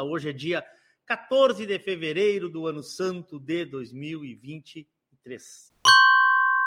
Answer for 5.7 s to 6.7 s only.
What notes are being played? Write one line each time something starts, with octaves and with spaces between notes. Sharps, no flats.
C6 C#6 G6